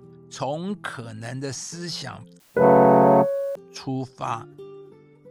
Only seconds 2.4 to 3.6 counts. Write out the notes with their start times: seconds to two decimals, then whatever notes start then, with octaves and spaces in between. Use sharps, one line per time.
2.57 C#3 F#3 A3 B4
3.03 C#5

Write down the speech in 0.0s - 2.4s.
从可能的思想